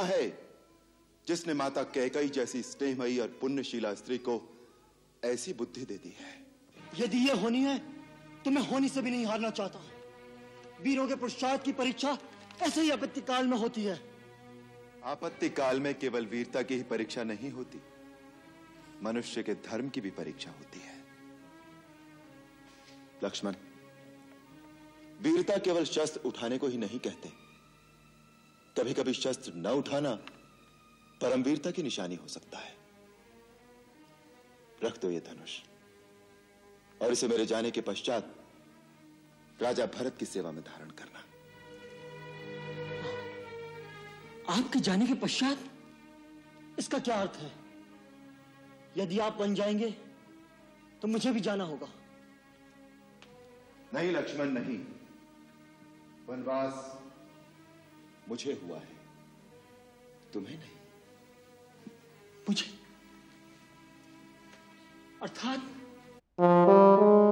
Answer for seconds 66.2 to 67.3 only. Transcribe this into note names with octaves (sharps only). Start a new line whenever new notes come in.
F3
G3
G#3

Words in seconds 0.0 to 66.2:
है जिसने माता कैकई जैसी स्नेहमयी और पुण्यशीला स्त्री को ऐसी बुद्धि दे दी है। यदि ये होनी है तो मैं होनी से भी नहीं हारना चाहता। हूँ वीरों के पुरुषार्थ की परीक्षा ऐसे ही आपत्ति काल में होती है। आपत्ति काल में केवल वीरता की ही परीक्षा नहीं होती। मनुष्य के धर्म की भी परीक्षा होती है। लक्ष्मण, वीरता केवल शस्त्र उठाने को ही नहीं कहते। कभी कभी शस्त्र न उठाना परमवीरता की निशानी हो सकता है। रख दो ये धनुष। और इसे मेरे जाने के पश्चात राजा भरत की सेवा में धारण करना। आपके जाने के पश्चात? इसका क्या अर्थ है? यदि आप बन जाएँगे तो मुझे भी जाना होगा। नहीं लक्ष्मण नहीं। वनवास मुझे हुआ है। तुम्हें नहीं। मुझे। अर्थात